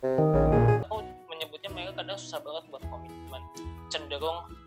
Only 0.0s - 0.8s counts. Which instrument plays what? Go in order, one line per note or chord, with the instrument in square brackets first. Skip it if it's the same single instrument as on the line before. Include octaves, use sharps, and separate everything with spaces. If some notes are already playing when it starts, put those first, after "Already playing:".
[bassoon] C3
[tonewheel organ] D#3
[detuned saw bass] A#1 [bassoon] C#3
[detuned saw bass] A#2 [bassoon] G#4
[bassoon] G#4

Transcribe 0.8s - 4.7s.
Aku menyebutnya mereka kadang susah banget buat komitmen, cenderung